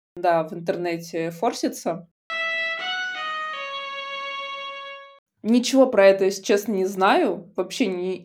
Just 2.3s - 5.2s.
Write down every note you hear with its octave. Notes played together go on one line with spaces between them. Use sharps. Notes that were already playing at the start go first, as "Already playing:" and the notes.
Already playing: E5
F#5
D#5
C#5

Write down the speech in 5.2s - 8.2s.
Ничего про это, если честно, не знаю. Вообще не...